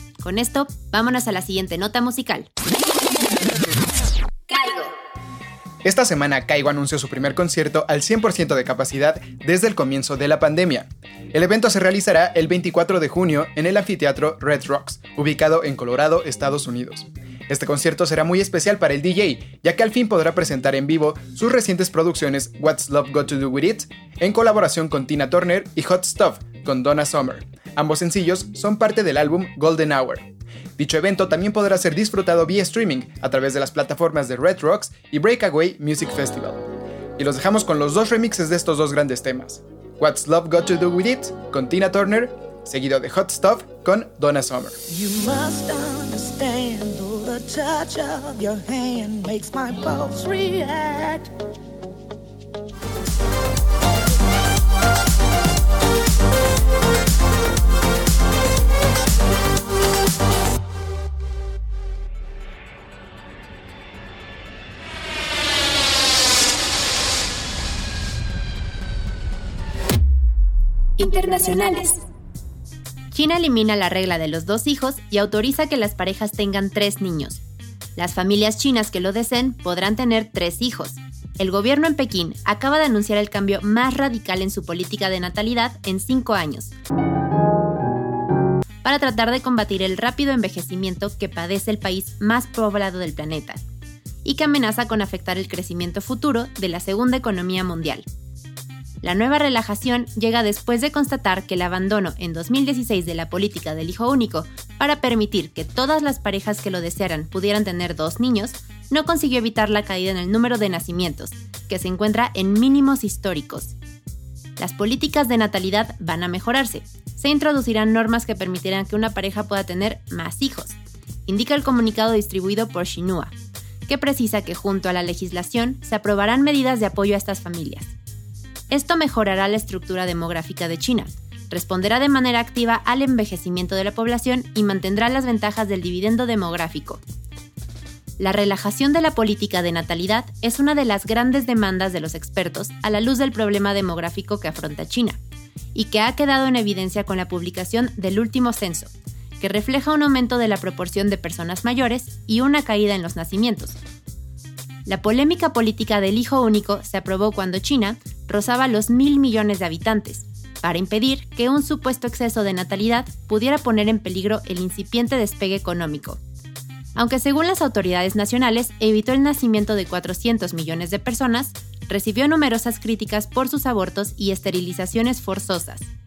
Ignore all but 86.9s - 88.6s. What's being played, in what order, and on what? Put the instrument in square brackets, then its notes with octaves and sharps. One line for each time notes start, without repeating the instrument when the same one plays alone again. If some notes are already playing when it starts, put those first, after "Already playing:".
Already playing: [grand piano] F2 C#3 E3
F#5
G5
D#2 D3 F3 G#3 G#5
G5
C2 B2 G3 G#5
G#5
G#5
C#2 C#3 F#3 G5